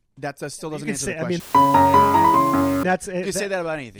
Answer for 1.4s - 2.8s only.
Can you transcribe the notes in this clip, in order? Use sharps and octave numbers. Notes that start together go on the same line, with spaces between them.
C#3 B5
F#2 A#5
G#3 B5
E3 A#5
B5
C#3 C6
F#2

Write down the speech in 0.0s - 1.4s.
that, that still doesn't can answer say- the I mean, question.